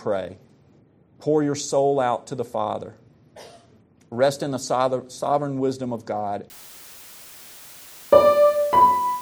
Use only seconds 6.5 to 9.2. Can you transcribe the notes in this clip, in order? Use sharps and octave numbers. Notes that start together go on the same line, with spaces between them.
D5
B5